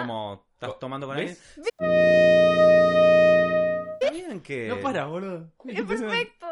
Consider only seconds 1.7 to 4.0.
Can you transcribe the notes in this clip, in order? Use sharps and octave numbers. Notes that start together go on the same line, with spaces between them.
A#1 F2 D#5